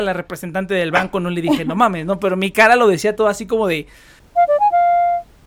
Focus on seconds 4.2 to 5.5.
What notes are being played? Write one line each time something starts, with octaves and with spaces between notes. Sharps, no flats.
F5
D5
G#5
F5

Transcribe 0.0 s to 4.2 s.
la representante del banco, no le dije no mames, ¿no? Pero mi cara lo decía todo así como de,